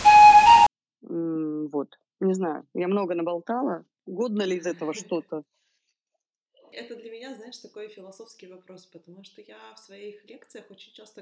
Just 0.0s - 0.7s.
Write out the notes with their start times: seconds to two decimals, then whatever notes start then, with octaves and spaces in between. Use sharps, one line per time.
0.05 G#5
0.46 A#5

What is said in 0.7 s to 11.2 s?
Вот. Не знаю, я много наболтала. Годно ли из этого что-то? Это для меня, знаешь, такой философский вопрос, потому что я в своих лекциях очень часто